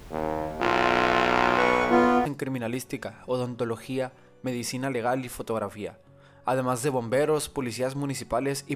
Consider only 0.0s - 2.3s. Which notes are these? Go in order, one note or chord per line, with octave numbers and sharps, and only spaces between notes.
D#2
B1 F4
B4 C#6
B3 F4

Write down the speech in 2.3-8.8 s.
en criminalística, odontología, medicina legal y fotografía, además de bomberos, policías municipales y